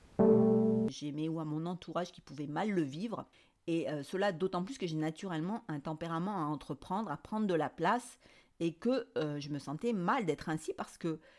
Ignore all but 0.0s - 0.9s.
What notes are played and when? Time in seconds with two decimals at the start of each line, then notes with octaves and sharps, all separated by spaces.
0.19 B2 G3 A3